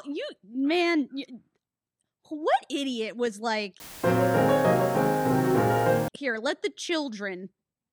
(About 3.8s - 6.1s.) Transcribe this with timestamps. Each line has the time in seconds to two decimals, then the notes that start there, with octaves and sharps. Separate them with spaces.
4.04 A#2 F#3 C4 C5
4.19 C#5
4.34 D#3 G#3 C4 A#4
4.49 C#5
4.64 C3 F#3 A#3 D#5
4.80 C#5
4.95 D#3 G#3 C4
5.25 C3 D#3 F#3 C4
5.45 F#4
5.55 A#2 G#3 C4 A#4
5.70 A#4
5.86 D#3 C5
5.89 A#3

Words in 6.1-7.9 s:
Here, let the children